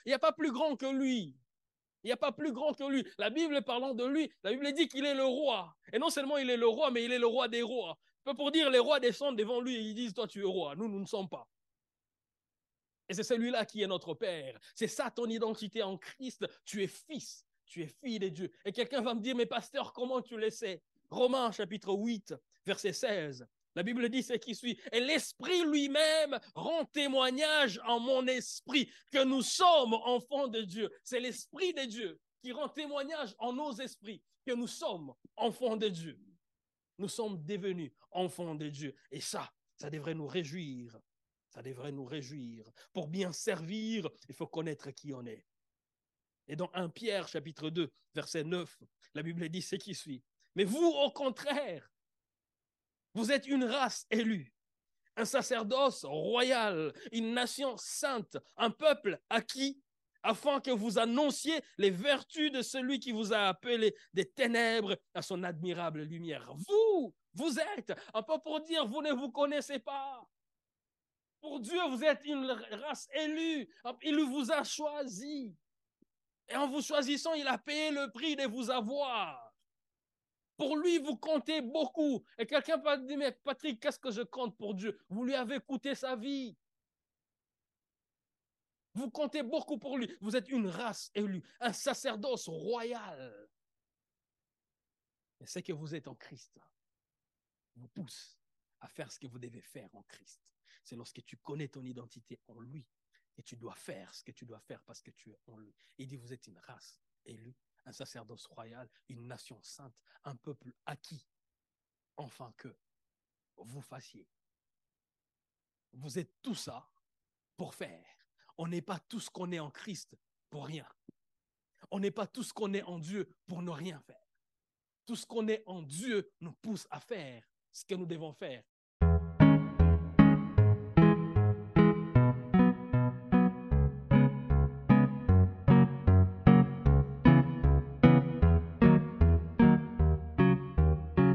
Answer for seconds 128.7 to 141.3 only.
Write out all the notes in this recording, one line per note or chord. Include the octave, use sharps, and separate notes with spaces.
E2
D#3 G#3 C#4
E2
D#3 G#3 C#4
G#2
E3 G#3
G#2
E3 G#3
B2
F#3
B3
B2
F#3 B3
C#2
C#3 G#3 B3
C#2
C#3 G#3 B3
F#2
C#3 F#3 A#3
F#2
C#3 F#3 A#3
C#2
C#3 E3 B3
C#2
C#3 E3 B3
E2
D#3 F#3 A#3
E2
D#3 F#3 A#3
D#2
C#3 F#3
D#2
C#3 F#3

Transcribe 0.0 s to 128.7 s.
Il n'y a pas plus grand que lui. Il n'y a pas plus grand que lui. La Bible parlant de lui, la Bible dit qu'il est le roi. Et non seulement il est le roi, mais il est le roi des rois. Peu pour dire, les rois descendent devant lui et ils disent, toi tu es roi. Nous, nous ne sommes pas. Et c'est celui-là qui est notre Père. C'est ça ton identité en Christ. Tu es fils, tu es fille de Dieu. Et quelqu'un va me dire, mais pasteur, comment tu le sais? Romains chapitre 8, verset 16. La Bible dit ce qui suit. Et l'Esprit lui-même rend témoignage en mon esprit que nous sommes enfants de Dieu. C'est l'Esprit de Dieu qui rend témoignage en nos esprits que nous sommes enfants de Dieu. Nous sommes devenus enfants de Dieu. Et ça, ça devrait nous réjouir. Ça devrait nous réjouir. Pour bien servir, il faut connaître qui on est. Et dans 1 Pierre chapitre 2, verset 9, la Bible dit ce qui suit. Mais vous, au contraire, vous êtes une race élue, un sacerdoce royal, une nation sainte, un peuple acquis, afin que vous annonciez les vertus de celui qui vous a appelé des ténèbres à son admirable lumière. Vous, vous êtes, un peu pour dire, vous ne vous connaissez pas. Pour Dieu, vous êtes une race élue. Il vous a choisi. Et en vous choisissant, il a payé le prix de vous avoir. Pour lui, vous comptez beaucoup. Et quelqu'un va dire, mais Patrick, qu'est-ce que je compte pour Dieu? Vous lui avez coûté sa vie. Vous comptez beaucoup pour lui. Vous êtes une race élue, un sacerdoce royal. Et ce que vous êtes en Christ vous pousse à faire ce que vous devez faire en Christ. C'est lorsque tu connais ton identité en lui et tu dois faire ce que tu dois faire parce que tu es en lui. Il dit, vous êtes une race élue, un sacerdoce royal, une nation sainte, un peuple acquis, enfin que vous fassiez. Vous êtes tout ça pour faire. On n'est pas tout ce qu'on est en Christ pour rien. On n'est pas tout ce qu'on est en Dieu pour ne rien faire. Tout ce qu'on est en Dieu nous pousse à faire ce que nous devons faire